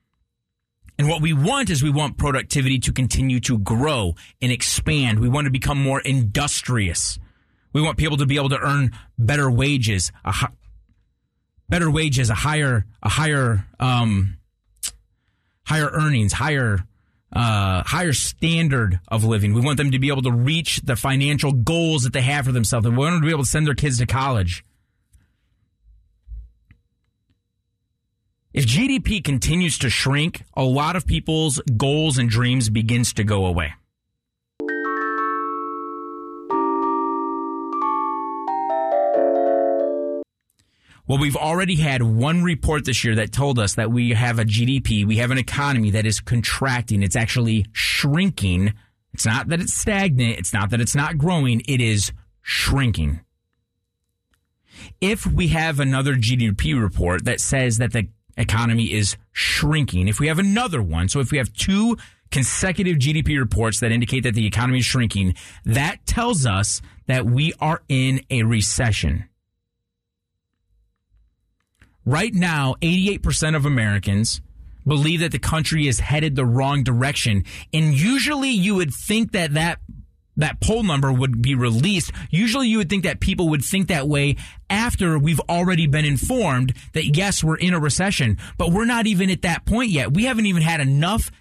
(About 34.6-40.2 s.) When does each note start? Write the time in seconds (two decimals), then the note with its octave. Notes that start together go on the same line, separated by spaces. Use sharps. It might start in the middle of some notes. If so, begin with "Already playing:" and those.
Already playing: D4 F4 A4
34.69 G6 A#6
34.85 C#6 E6
34.97 A6
35.01 E6 G6
35.18 C#6 E6
36.50 C#4 E4 G4 A#5 D6
36.82 A#5 D6
37.73 D6
37.82 A5 C#6
38.48 G5 A#5
38.70 E5 G5
38.92 D5 F5
39.14 C#4 F4 A4 C#5 E5
39.35 F5
39.46 C#5 E5
39.80 D5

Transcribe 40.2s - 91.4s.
Well, we've already had one report this year that told us that we have a GDP, we have an economy that is contracting. It's actually shrinking. It's not that it's stagnant. It's not that it's not growing. It is shrinking. If we have another GDP report that says that the economy is shrinking, if we have another one, so if we have two consecutive GDP reports that indicate that the economy is shrinking, that tells us that we are in a recession. Right now, 88% of Americans believe that the country is headed the wrong direction. And usually you would think that that that poll number would be released. Usually you would think that people would think that way after we've already been informed that yes, we're in a recession, but we're not even at that point yet. We haven't even had enough